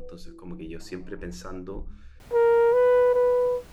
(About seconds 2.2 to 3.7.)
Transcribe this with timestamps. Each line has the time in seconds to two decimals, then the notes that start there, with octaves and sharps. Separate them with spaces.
2.34 A#4
2.73 B4
3.15 B4